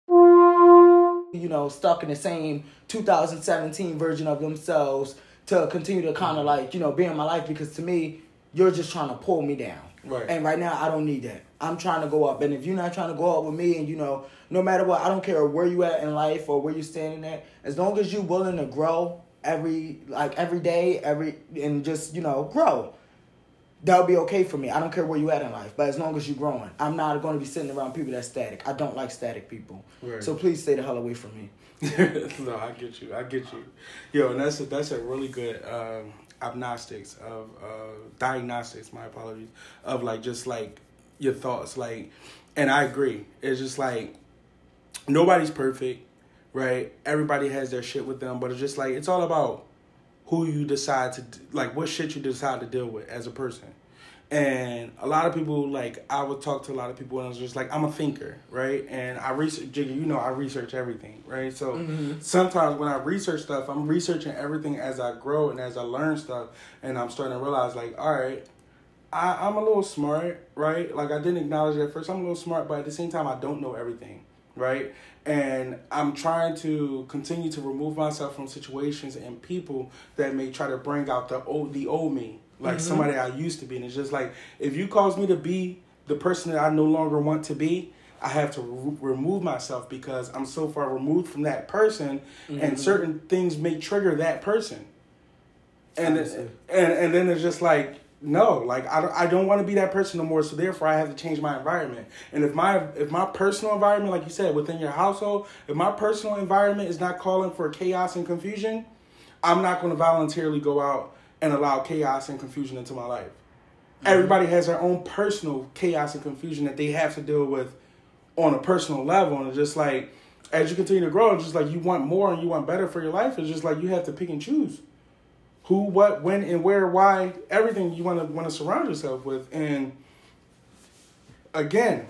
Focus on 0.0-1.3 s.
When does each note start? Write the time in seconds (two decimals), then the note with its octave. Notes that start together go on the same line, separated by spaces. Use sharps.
0.10 F4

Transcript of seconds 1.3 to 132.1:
you know, stuck in the same 2017 version of themselves to continue to kind of like, you know, be in my life because to me, you're just trying to pull me down. Right. And right now, I don't need that. I'm trying to go up. And if you're not trying to go up with me, and you know, no matter what, I don't care where you at in life or where you're standing at, as long as you're willing to grow every like every day, every and just you know grow, that'll be okay for me. I don't care where you at in life, but as long as you're growing, I'm not going to be sitting around people that's static. I don't like static people. Right. So please stay the hell away from me. no, I get you. I get you. Yo, and that's a, that's a really good um, agnostics of uh, diagnostics. My apologies of like just like your thoughts, like, and I agree. It's just like nobody's perfect, right? Everybody has their shit with them, but it's just like it's all about who you decide to like what shit you decide to deal with as a person. And a lot of people like I would talk to a lot of people and I was just like I'm a thinker, right? And I research Jiggy, you know I research everything, right? So Mm-hmm. sometimes when I research stuff, I'm researching everything as I grow and as I learn stuff and I'm starting to realize like, all right, I, I'm a little smart, right? Like I didn't acknowledge it at first. I'm a little smart, but at the same time I don't know everything, right? And I'm trying to continue to remove myself from situations and people that may try to bring out the old the old me, like mm-hmm. somebody I used to be. And it's just like if you cause me to be the person that I no longer want to be, I have to re- remove myself because I'm so far removed from that person, and mm-hmm. certain things may trigger that person. And and and then it's just like no, like I don't, I don't want to be that person no more. So therefore, I have to change my environment. And if my if my personal environment, like you said, within your household, if my personal environment is not calling for chaos and confusion, I'm not going to voluntarily go out and allow chaos and confusion into my life. Mm-hmm. Everybody has their own personal chaos and confusion that they have to deal with on a personal level, and it's just like as you continue to grow, it's just like you want more and you want better for your life. It's just like you have to pick and choose who, what, when, and where, why, everything you want to want to surround yourself with. And again,